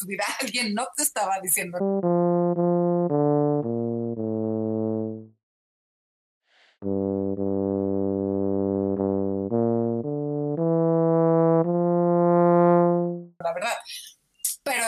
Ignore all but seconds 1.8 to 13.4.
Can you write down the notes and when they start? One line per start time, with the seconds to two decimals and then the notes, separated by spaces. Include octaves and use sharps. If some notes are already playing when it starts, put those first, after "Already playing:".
Already playing: G3
2.03 F3
2.56 F3
3.10 D3
3.63 A#2
4.17 A2
6.83 G2
7.37 G2
8.97 G2
9.51 A#2
10.04 D3
10.58 E3
11.65 F3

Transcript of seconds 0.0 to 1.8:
tu vida alguien no te estaba diciendo